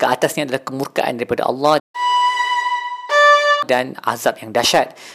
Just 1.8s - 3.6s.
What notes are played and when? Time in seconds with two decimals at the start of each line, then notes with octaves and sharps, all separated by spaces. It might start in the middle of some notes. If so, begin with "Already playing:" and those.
1.97 B5
3.10 D5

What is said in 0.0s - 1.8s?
ke atasnya adalah kemurkaan daripada Allah